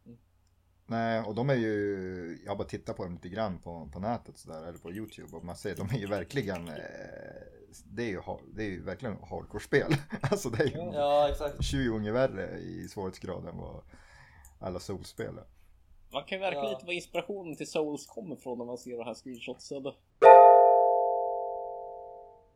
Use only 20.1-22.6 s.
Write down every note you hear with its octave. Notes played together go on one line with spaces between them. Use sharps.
G#4 A#4 C5 E5 F5 A5